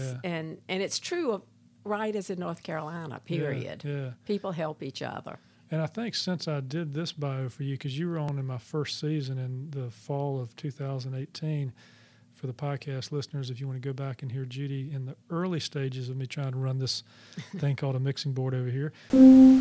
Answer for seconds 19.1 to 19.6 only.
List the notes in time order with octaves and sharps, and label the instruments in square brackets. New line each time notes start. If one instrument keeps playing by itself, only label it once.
[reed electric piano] C4